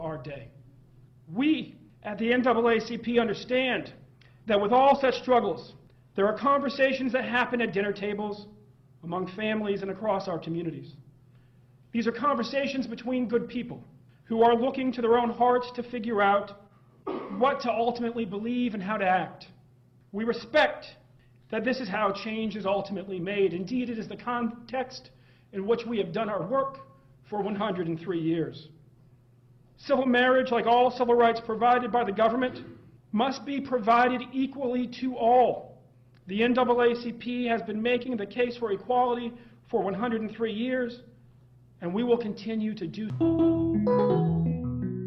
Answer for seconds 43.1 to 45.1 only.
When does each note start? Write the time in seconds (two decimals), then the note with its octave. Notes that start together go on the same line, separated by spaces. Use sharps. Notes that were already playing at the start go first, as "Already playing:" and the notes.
Already playing: B2
43.21 E2 E4
43.39 B2 E4
43.57 E2
43.74 G#3
43.87 B4
43.93 C#3
43.99 G#4
44.10 E3 F#4
44.28 E2
44.46 B3
44.64 B2
44.82 F#3